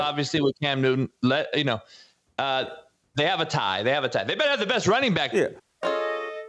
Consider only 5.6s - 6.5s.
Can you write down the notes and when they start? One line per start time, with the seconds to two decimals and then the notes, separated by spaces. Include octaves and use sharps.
5.83 C#4 F4 G#4 A4 D#5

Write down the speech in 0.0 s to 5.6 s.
obviously with Cam Newton. Let you know. Uh, they have a tie. They have a tie. They better have the best running back yeah.